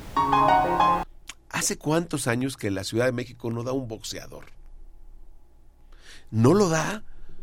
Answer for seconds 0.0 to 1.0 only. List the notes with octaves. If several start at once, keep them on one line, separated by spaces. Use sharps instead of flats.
C#3 A#5 C#6
G#5 C6
D#4
F#5 A#5
F3
G#5 C6
F3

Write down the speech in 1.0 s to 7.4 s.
¿Hace cuántos años que la Ciudad de México no da un boxeador? No lo da